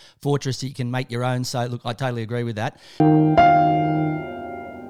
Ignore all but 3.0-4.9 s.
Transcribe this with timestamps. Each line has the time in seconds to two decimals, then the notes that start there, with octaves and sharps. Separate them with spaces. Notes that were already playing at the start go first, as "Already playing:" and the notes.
Already playing: D#3 F5 G5
3.38 D#3 F5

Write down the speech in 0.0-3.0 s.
fortress that you can make your own. So look, I totally agree with that.